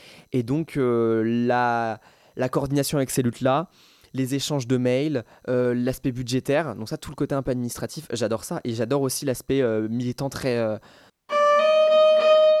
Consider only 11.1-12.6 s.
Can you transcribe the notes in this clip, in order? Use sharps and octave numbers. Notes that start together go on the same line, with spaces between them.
D5
D#5
D#5
D#5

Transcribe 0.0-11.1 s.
Et donc la coordination avec ces luttes-là, les échanges de mails, euh, l'aspect budgétaire, donc ça, tout le côté un peu administratif, j'adore ça. Et j'adore aussi l'aspect euh, militant très, euh,